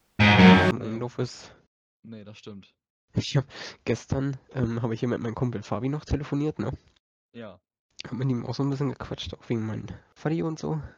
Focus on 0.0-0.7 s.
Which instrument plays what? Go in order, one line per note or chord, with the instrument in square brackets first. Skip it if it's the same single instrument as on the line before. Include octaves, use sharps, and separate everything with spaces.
[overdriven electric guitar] G#2 [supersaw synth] D#3 F#3 D#4 F#4
[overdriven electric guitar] F#2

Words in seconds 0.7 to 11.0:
im. Umlauf ist. nee, das stimmt. Ich hab, gestern ähm, habe ich hier mit meinem Kumpel Fabi noch telefoniert, ne? Ja, Hab mit ihm auch so ein bisschen gequatscht, auch wegen meinem Vati und so.